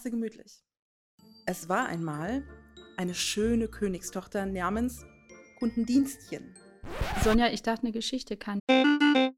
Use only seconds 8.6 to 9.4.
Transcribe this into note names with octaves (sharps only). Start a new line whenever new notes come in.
C4
D4
D4
C4